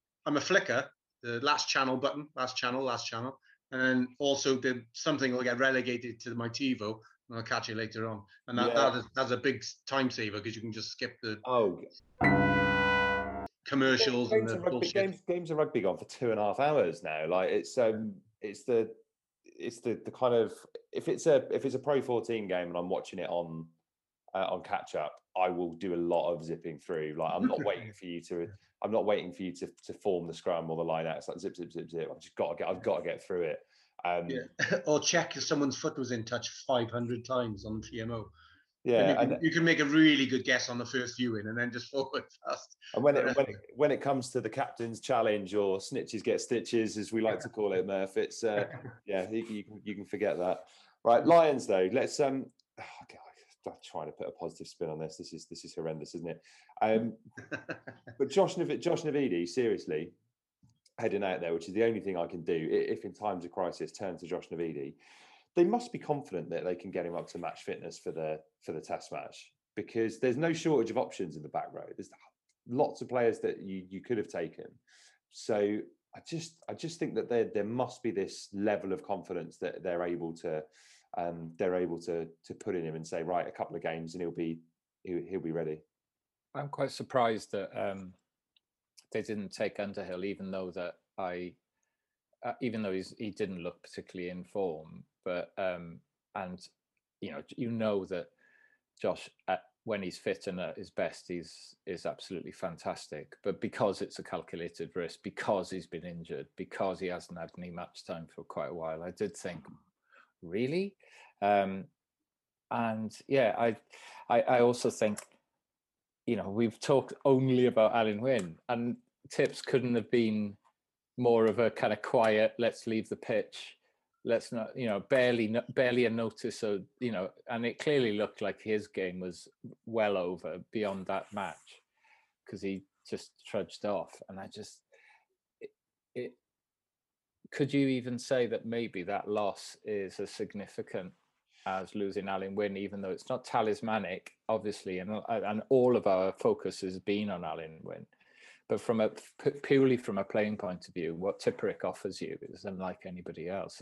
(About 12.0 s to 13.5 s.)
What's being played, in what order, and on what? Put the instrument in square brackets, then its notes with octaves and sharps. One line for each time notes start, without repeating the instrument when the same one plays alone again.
[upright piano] C#2 G2 B6 [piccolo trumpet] B4